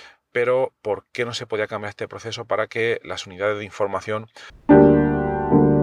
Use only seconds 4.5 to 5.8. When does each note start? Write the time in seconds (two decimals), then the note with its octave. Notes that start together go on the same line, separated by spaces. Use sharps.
4.69 D2 D3 G3 A#3 D4 G4
5.50 D2 D3 G3 A#3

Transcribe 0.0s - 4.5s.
pero ¿por qué no se podía cambiar este proceso para que las unidades de información